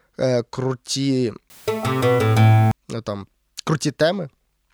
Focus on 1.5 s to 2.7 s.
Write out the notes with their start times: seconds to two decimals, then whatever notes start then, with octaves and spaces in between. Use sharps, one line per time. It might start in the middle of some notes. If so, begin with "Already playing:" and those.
1.68 A3
1.85 C3
2.02 B2
2.20 A2
2.36 A2